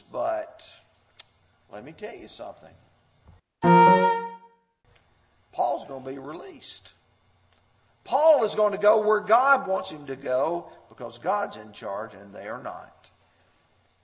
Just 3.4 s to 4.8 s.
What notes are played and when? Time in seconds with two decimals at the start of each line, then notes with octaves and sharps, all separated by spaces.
3.64 F3 A#4
3.86 F#3